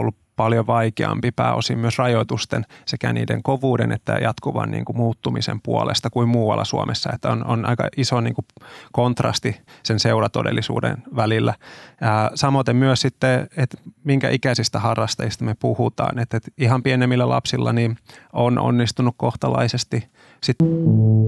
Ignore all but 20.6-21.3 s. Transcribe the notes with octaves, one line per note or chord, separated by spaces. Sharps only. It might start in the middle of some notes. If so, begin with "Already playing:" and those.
Already playing: E3
A2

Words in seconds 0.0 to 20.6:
ollut paljon vaikeampi pääosin myös rajoitusten sekä niiden kovuuden että jatkuvan niin kuin muuttumisen puolesta kuin muualla Suomessa. Että on, on aika iso niin kuin kontrasti sen seuratodellisuuden välillä. Ja samoin myös sitten, että minkä ikäisistä harrastajista me puhutaan. Että, että ihan pienemmillä lapsilla niin on onnistunut kohtalaisesti– sitten